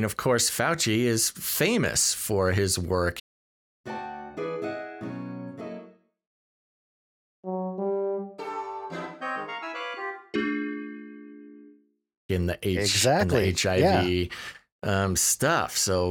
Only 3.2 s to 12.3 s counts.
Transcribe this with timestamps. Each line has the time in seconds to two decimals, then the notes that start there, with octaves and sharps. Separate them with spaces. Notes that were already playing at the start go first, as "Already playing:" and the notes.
3.85 D2 F#4 D5 F#5 G5 A5
4.37 E3 D4 G#4 B4 D5
4.62 E4 G#4 D#5 F#5
5.01 B2 F#3 C#4
5.58 F#3 A#3 E4 A4 D#5
7.44 F#3
7.78 G3
8.38 G2 G4 A4
8.90 E2 B3 E4
9.21 C4 C#5 D#5 G6
9.36 D#3 G#3
9.48 F5 A#5 C#6
9.62 E4 G#5 E6
9.74 B4 C#5 F5 D6 F#6
9.97 F4 G4
10.34 A3 D4 F4 G#4